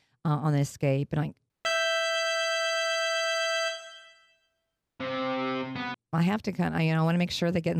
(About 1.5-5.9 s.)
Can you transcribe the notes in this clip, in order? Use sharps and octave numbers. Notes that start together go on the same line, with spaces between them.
E5 G6
C3
B3